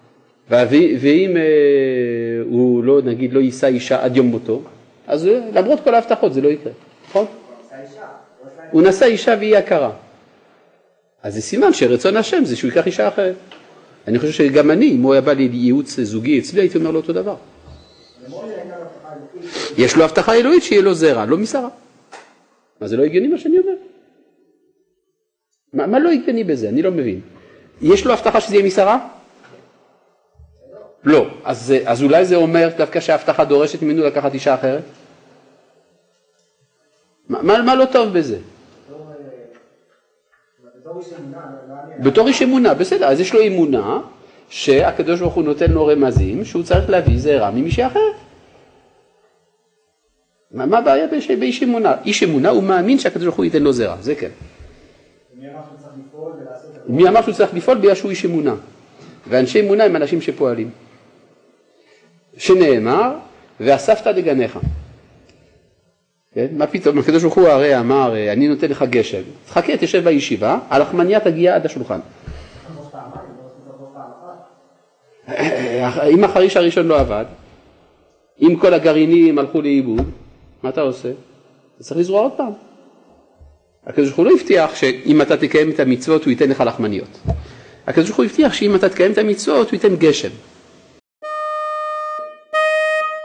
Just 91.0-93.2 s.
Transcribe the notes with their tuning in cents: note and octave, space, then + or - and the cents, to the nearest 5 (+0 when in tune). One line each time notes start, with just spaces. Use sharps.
D#5 -30
D#5 +5